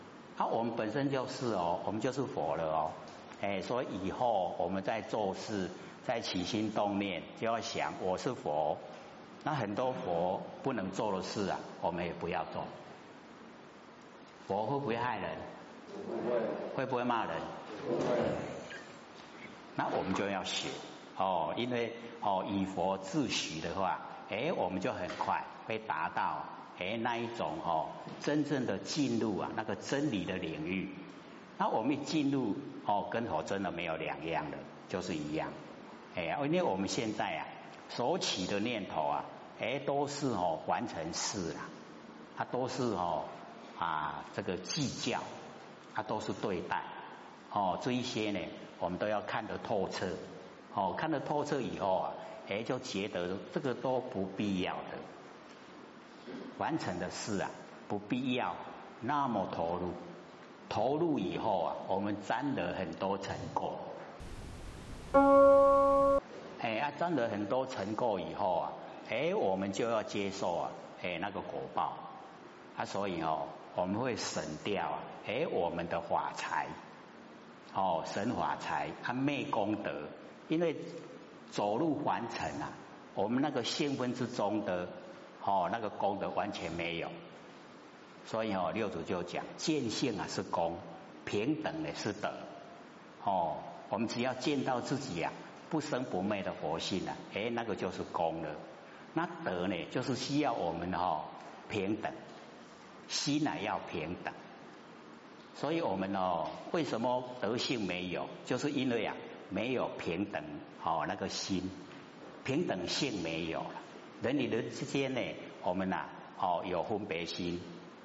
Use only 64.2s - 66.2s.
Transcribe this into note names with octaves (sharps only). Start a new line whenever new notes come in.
C#4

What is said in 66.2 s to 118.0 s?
哎啊，沾了很多成果以后啊，哎，我们就要接受啊，哎，那个果报，啊，所以哦，我们会省掉啊，哎，我们的法财，哦，省法财，他昧功德。因为走入凡尘啊，我们那个兴奋之中的哦，那个功德完全没有，所以哦，六祖就讲见性啊是功，平等的是德。哦。我们只要见到自己啊不生不灭的佛性啊，哎，那个就是功了。那德呢，就是需要我们哦平等，心呢要平等。所以我们哦，为什么德性没有？就是因为啊。没有平等哦，那个心平等性没有了。人与人之间呢，我们呐哦有分别心；